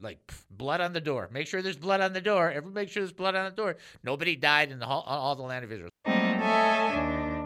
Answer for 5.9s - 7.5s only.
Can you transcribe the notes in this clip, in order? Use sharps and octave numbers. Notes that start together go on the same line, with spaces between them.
F#3 G3 A3 A#3 C4 D#4
A3 A4 C#5 D#5 E5 G#5
D#2 D4